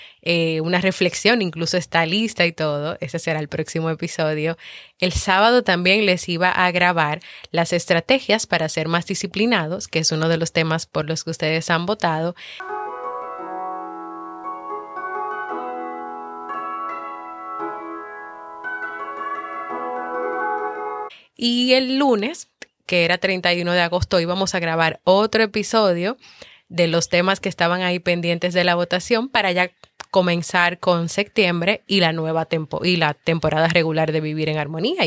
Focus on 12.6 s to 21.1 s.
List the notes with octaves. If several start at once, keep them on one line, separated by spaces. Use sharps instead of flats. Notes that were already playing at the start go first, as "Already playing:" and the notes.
Already playing: E4 F#4
G#4
B4
C#5
E5
F#3 E4
C#5
G#4
F#4
G#4
F#5
G#3 B3 E4 E5
C#5 E5
E5
G#3 E4
F#5
E5
C#5
C#5
E5
E5
G#3 B3 E4 C#5
B4
F#4
G#4
F#4
G#4
G#4
G#4